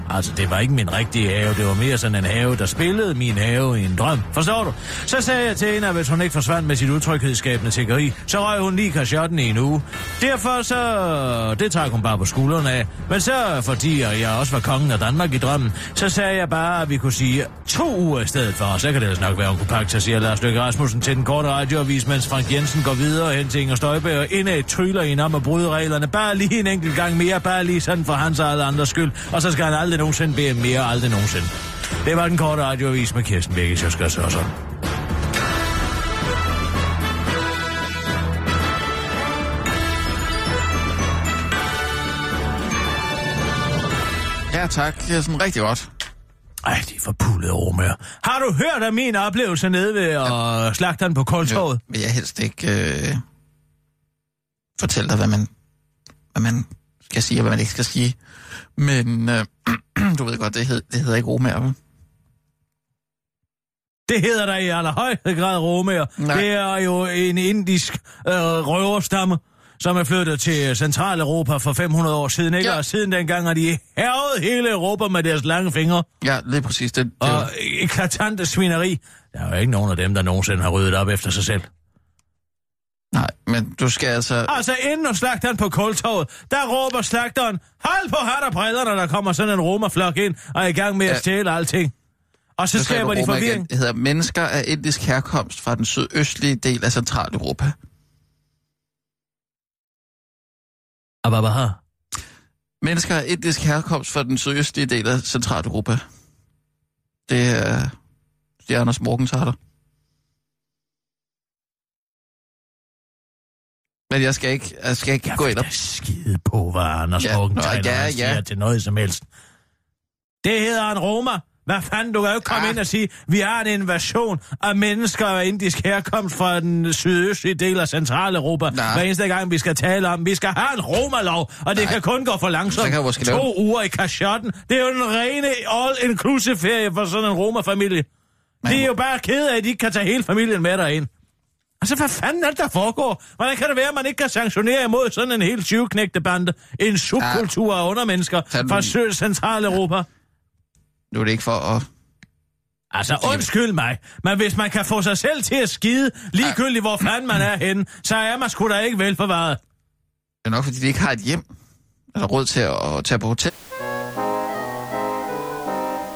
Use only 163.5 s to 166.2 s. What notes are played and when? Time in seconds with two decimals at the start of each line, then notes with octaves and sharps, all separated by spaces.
163.71 C5
163.79 B2 C#5
164.16 G#3 C4 D#4
164.48 E5
164.54 B2 D#5
164.91 G#3 C4 D#4 E5
165.28 D3 B4
165.66 G3 C4 D#4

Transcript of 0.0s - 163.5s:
Altså, det var ikke min rigtige have, det var mere sådan en have, der spillede min have i en drøm. Forstår du? Så sagde jeg til hende, at hvis hun ikke forsvandt med sit utryghedsskabende tiggeri, så røg hun lige kashotten i en uge. Derfor så... Det tager hun bare på skuldrene af. Men så, fordi jeg også var kongen af Danmark i drømmen, så sagde jeg bare, at vi kunne sige to uger i stedet for. Så kan det ellers nok være, hun kunne pakke sig, siger Lars Løkke Rasmussen til den korte radioavis, mens Frank Jensen går videre hen til Inger Støjberg og indad tryller hende om at bryde reglerne. Bare lige en enkelt gang mere, bare lige sådan for hans og alle andres skyld. Og så skal han aldrig nogensinde bede mere, aldrig nogensinde. Det var den korte radioavis med Kirsten Birgit, jeg skal sådan. Ja, tak. Det er sådan rigtig godt. Ej, de er forpullede romer. Har du hørt af min oplevelse nede ved ja. slagteren på Koldtorvet? vil jeg helst ikke øh, fortælle dig, hvad man, hvad man skal sige, og hvad man ikke skal sige. Men øh, du ved godt, det, hed, det hedder ikke romer, vel? Det hedder der i allerhøjeste grad romer. Det er jo en indisk øh, røverstamme, som er flyttet til Centraleuropa for 500 år siden, ikke? Ja. Og siden dengang har de hævet hele Europa med deres lange fingre. Ja, lige præcis. Det, det, Og eklatante svineri. Der er jo ikke nogen af dem, der nogensinde har ryddet op efter sig selv. nej, men du skal altså... Altså, inden slagteren på Kultorvet, der råber slagteren, hold på hat og brillerne, der kommer sådan en romerflok ind og er i gang med at Ja. stjæle alting. Og så jeg skaber de forvirring. igen. Det hedder mennesker af indisk herkomst fra den sydøstlige del af Centraleuropa. Ababaha. Mennesker af indisk herkomst fra den sydøstlige del af Centraleuropa. Det er Stjerners Morgensarter. Men jeg skal ikke, jeg skal ikke Jeg gå ind og... da skide på, hvad Anders Ja, Morgenthaler ja, ja, siger til noget som helst. Det hedder en romer. Hvad fanden, du kan jo ikke komme Ah. ah. ind og sige, vi har en invasion af mennesker af indisk herkomst fra den sydøstlige del af Centraleuropa. Nej. Hver eneste gang, vi skal tale om, vi skal have en romerlov, og det Nej. kan kun gå for langsomt. kan to lave- uger i kashotten. Det er jo en rene all-inclusive ferie for sådan en romerfamilie. Men- De er jo bare kede af, at de ikke kan tage hele familien med derind. Altså, hvad fanden er det, der foregår? Hvordan kan det være, at man ikke kan sanktionere imod sådan en helt 20 bande? En subkultur af undermennesker fra Sø Centraleuropa? Nu er det ikke for at... Altså, undskyld mig, men hvis man kan få sig selv til at skide, ligegyldigt hvor fanden man er henne, så er man sgu da ikke velforvaret. Det er nok, fordi de ikke har et hjem. Eller råd til at, tage på hotel.